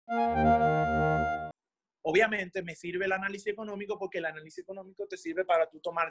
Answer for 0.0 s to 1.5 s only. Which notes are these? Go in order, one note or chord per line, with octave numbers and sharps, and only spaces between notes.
A#3 F5
G#5
D#2
G5
A#3 F5
D#3 F5
D#2
D#3
D#2